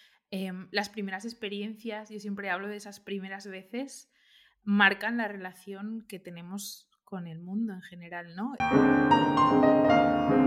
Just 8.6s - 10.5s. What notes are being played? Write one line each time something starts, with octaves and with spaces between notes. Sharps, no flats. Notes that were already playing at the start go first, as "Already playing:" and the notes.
Already playing: D#2 G5
D3 G#3 C4
D#2 A#5
C6
D3 G#3 C4
D#5
D#5
D#2 F5
D3 G#3 C4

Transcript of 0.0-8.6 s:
em, las primeras experiencias, yo siempre hablo de esas primeras veces, marcan la relación que tenemos con el mundo en general, ¿no?